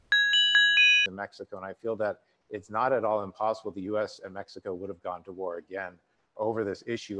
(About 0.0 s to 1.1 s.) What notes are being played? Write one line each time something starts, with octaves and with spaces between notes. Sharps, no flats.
G#6
F#7
G#6
D#7